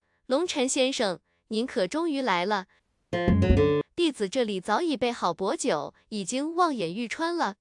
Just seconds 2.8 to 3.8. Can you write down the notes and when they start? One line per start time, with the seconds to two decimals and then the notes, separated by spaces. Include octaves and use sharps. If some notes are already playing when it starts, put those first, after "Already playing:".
3.13 F3
3.28 F#2 G#3
3.42 F#3
3.49 F#2
3.57 D3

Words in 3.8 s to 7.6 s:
弟子这里早已备好薄酒，已经望眼欲穿了。